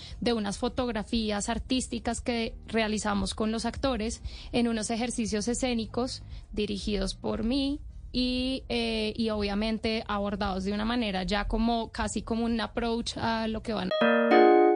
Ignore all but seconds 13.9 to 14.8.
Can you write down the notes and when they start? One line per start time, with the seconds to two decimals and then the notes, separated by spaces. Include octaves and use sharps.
13.91 D#5
14.01 A#3 A#4 D5
14.31 D4 F4 G#4 D#5 F#5